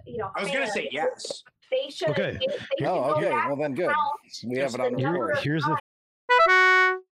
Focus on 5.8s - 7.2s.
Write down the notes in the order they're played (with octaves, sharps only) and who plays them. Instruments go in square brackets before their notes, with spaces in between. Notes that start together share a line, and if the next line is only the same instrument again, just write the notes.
[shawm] B4
E5
F#4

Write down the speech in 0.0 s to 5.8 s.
you know, I was gonna say yes. They should. Okay. They, they Oh, okay. Well then, good. We have it on the number record. Here's the